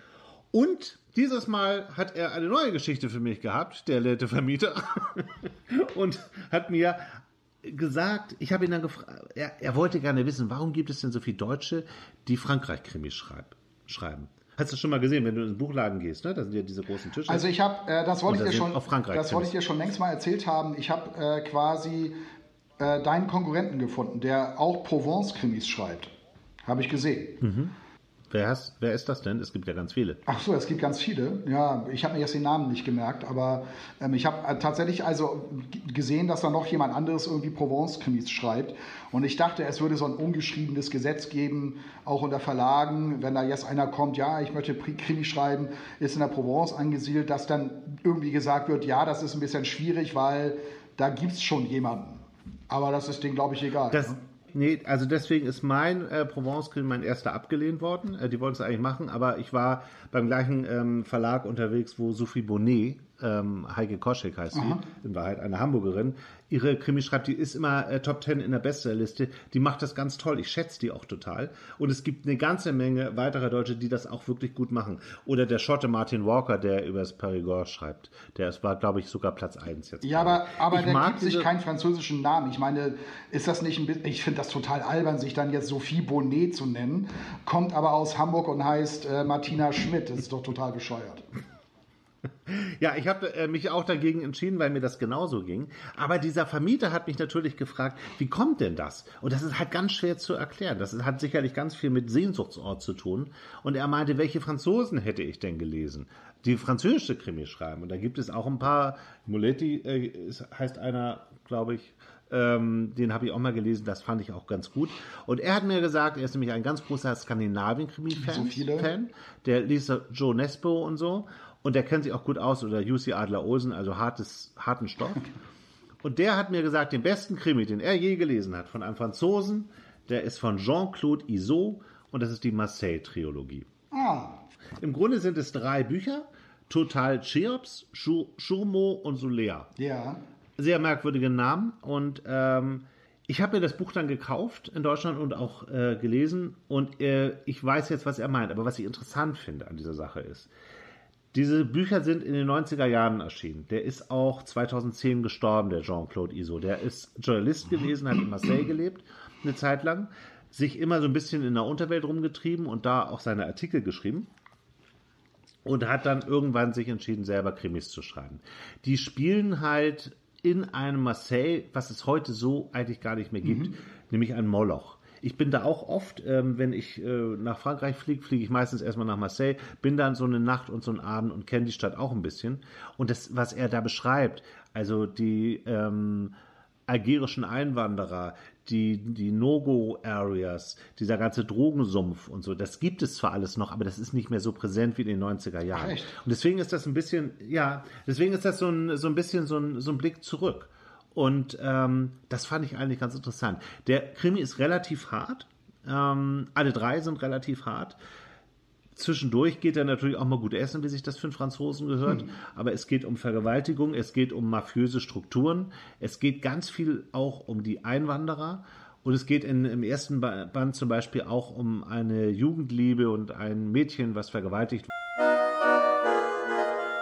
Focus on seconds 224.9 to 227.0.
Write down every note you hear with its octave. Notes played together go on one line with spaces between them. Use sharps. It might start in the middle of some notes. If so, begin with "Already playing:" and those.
Already playing: F5
B3 D#4 F#4 D#5
B3 D#4 F#4 D5
A#3 F4 G#4 B4
A#3 F4 G#4 B4
D#5
F5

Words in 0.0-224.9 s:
Und dieses Mal hat er eine neue Geschichte für mich gehabt, der nette Vermieter, und hat mir gesagt, ich habe ihn dann gefragt, er, er, wollte gerne wissen, warum gibt es denn so viele Deutsche, die Frankreich-Krimis schreib, schreiben? Hast du schon mal gesehen, wenn du in den Buchladen gehst, ne? Da sind ja diese großen Tische. Also ich habe, äh, das wollte ich dir schon, das wollte ich dir schon längst mal erzählt haben. Ich habe äh, quasi äh, deinen Konkurrenten gefunden, der auch Provence-Krimis schreibt. Habe ich gesehen. Mhm. Wer, hast, wer ist das denn? Es gibt ja ganz viele. Ach so, es gibt ganz viele. Ja, ich habe mir jetzt den Namen nicht gemerkt, aber ähm, ich habe äh, tatsächlich also gesehen, dass da noch jemand anderes irgendwie Provence-Krimis schreibt. Und ich dachte, es würde so ein ungeschriebenes Gesetz geben, auch unter Verlagen, wenn da jetzt einer kommt, ja, ich möchte Krimi schreiben, ist in der Provence angesiedelt, dass dann irgendwie gesagt wird, ja, das ist ein bisschen schwierig, weil da gibt's schon jemanden. Aber das ist denen, glaube ich, egal. Das, ne? Nee, also deswegen ist mein äh, Provence-Film mein erster abgelehnt worden. Äh, die wollten es eigentlich machen, aber ich war beim gleichen ähm, Verlag unterwegs, wo Sophie Bonnet ähm, Heike Koschek heißt sie, in Wahrheit eine Hamburgerin. Ihre Krimi schreibt, die ist immer äh, Top Ten in der Bestsellerliste. Die macht das ganz toll. Ich schätze die auch total. Und es gibt eine ganze Menge weiterer Deutsche, die das auch wirklich gut machen. Oder der Schotte Martin Walker, der über das Perigord schreibt. Der war, glaube ich, sogar Platz eins jetzt. Ja, aber, aber der gibt sich keinen französischen Namen. Ich meine, ist das nicht ein bisschen, ich finde das total albern, sich dann jetzt Sophie Bonnet zu nennen, kommt aber aus Hamburg und heißt äh, Martina Schmidt. Das ist doch total bescheuert. Ja, ich habe äh, mich auch dagegen entschieden, weil mir das genauso ging. Aber dieser Vermieter hat mich natürlich gefragt, wie kommt denn das? Und das ist halt ganz schwer zu erklären. Das hat sicherlich ganz viel mit Sehnsuchtsort zu tun. Und er meinte, welche Franzosen hätte ich denn gelesen? Die französische Krimi schreiben. Und da gibt es auch ein paar. Moletti äh, heißt einer, glaube ich, ähm, den habe ich auch mal gelesen, das fand ich auch ganz gut. Und er hat mir gesagt, er ist nämlich ein ganz großer Skandinavien-Krimi-Fan. So viele. Fan. Der liest Joe Nesbo und so. Und der kennt sich auch gut aus, oder UC Adler Olsen, also hartes, harten Stoff. Und der hat mir gesagt, den besten Krimi, den er je gelesen hat, von einem Franzosen, der ist von Jean-Claude Isot und das ist die Marseille-Trilogie. Ah. Im Grunde sind es drei Bücher. Total Cheops, Schurmo und Solea. Ja. Sehr merkwürdige Namen. Und ähm, ich habe mir das Buch dann gekauft in Deutschland und auch äh, gelesen. Und äh, ich weiß jetzt, was er meint. Aber was ich interessant finde an dieser Sache ist, diese Bücher sind in den 90er Jahren erschienen. Der ist auch 2010 gestorben, der Jean-Claude Iso. Der ist Journalist gewesen, hat in Marseille gelebt, eine Zeit lang, sich immer so ein bisschen in der Unterwelt rumgetrieben und da auch seine Artikel geschrieben. Und hat dann irgendwann sich entschieden, selber Krimis zu schreiben. Die spielen halt in einem Marseille, was es heute so eigentlich gar nicht mehr gibt, mhm. nämlich ein Moloch. Ich bin da auch oft, ähm, wenn ich äh, nach Frankreich fliege, fliege ich meistens erstmal nach Marseille, bin dann so eine Nacht und so einen Abend und kenne die Stadt auch ein bisschen. Und das, was er da beschreibt, also die ähm, algerischen Einwanderer, die, die No-Go-Areas, dieser ganze Drogensumpf und so, das gibt es zwar alles noch, aber das ist nicht mehr so präsent wie in den 90er Jahren. Echt? Und deswegen ist das ein bisschen, ja, deswegen ist das so ein, so ein bisschen so ein, so ein Blick zurück. Und ähm, das fand ich eigentlich ganz interessant. Der Krimi ist relativ hart. Ähm, alle drei sind relativ hart. Zwischendurch geht er natürlich auch mal gut essen, wie sich das für einen Franzosen gehört. Hm. Aber es geht um Vergewaltigung, es geht um mafiöse Strukturen, es geht ganz viel auch um die Einwanderer. Und es geht in, im ersten Band zum Beispiel auch um eine Jugendliebe und ein Mädchen, was vergewaltigt